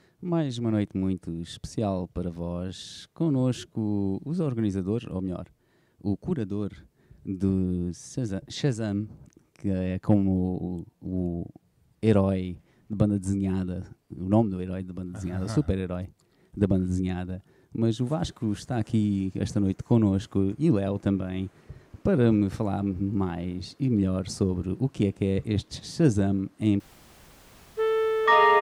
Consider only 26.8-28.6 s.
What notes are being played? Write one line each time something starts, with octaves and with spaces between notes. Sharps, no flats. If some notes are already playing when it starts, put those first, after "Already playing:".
A4
G#4 D#5 F5 A#5 D6 A#6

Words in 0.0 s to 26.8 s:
mais uma noite muito especial para vós. Conosco os organizadores, ou melhor, o curador do Shazam, que é como o, o herói de banda desenhada, o nome do herói de banda desenhada, super-herói da banda desenhada. Mas o Vasco está aqui esta noite conosco e o Léo também para me falar mais e melhor sobre o que é que é este Shazam em